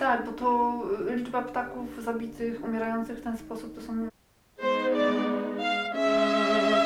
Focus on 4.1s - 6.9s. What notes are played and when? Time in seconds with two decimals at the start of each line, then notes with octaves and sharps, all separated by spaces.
4.61 G#3 B3 D#4 C5
4.94 D5
5.61 F5
5.94 G#3 C#4 E5